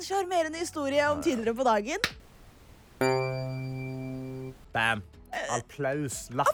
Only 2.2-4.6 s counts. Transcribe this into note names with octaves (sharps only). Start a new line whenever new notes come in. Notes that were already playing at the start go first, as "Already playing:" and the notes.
C3 D7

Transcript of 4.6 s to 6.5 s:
Bam! Applaus, latter.